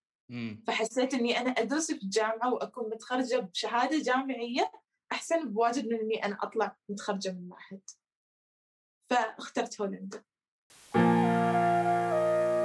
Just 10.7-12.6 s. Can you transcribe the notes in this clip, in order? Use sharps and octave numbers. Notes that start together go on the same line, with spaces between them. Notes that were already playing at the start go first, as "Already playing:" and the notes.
A#2 F3 A#3 G#5
F5
F5
F5
D#5